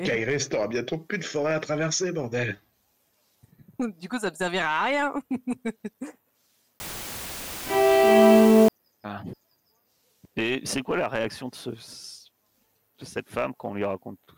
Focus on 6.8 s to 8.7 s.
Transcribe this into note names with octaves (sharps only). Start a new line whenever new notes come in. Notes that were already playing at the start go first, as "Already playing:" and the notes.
E4 G4
A3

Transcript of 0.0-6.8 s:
Kairis, t'auras bientôt plus de forêt à traverser, bordel. Du coup, ça me servira à rien.